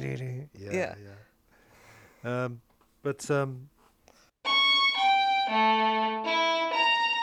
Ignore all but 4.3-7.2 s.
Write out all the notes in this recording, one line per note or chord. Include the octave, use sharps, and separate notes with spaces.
C#6
G5
A3
E4
A#5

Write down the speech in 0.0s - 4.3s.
Yeah, Yeah. yeah. Um, but um,